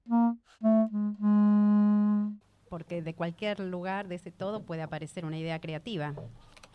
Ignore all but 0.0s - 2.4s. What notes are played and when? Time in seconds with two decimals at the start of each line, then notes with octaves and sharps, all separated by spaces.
0.09 A#3
0.63 A3
0.91 G#3
1.17 G#3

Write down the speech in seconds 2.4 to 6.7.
porque de cualquier lugar de ese todo puede aparecer una idea creativa.